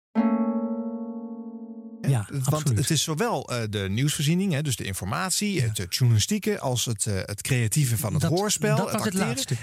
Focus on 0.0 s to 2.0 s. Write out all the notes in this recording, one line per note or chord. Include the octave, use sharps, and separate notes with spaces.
A3 A#3 C#4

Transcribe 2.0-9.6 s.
Ja, Want absoluut. het is zowel eh, de nieuwsvoorziening, hè, dus de informatie, het eh, journalistieke, als het, eh, het creatieve van het Dat- hoorspel, dat was het acteren laatste.